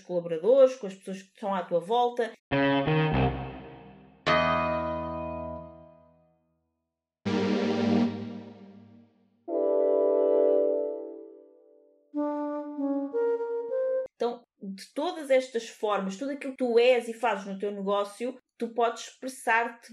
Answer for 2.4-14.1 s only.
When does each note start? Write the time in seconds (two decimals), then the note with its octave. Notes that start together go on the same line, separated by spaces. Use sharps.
2.52 C#3
2.87 D#3
3.13 C2
4.27 E2 D#5
7.25 G#2 G3 A#3
9.50 D4 E4 G4 A4 B4
12.14 D4
12.77 C#4
13.13 A#4
13.38 A#4
13.70 C5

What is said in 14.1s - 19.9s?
Então, de todas estas formas, tudo aquilo que tu és e fazes no teu negócio, tu podes expressar-te